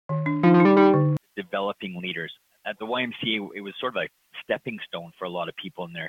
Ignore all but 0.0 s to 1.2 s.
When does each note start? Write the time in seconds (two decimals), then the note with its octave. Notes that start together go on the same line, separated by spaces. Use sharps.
0.09 D#3
0.26 D4
0.43 F3 D#4
0.54 F3
0.60 G3 D#4
0.77 G3 D#4
0.94 D3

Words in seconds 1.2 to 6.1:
developing leaders. At the YMCA, it was sort of a stepping stone for a lot of people in their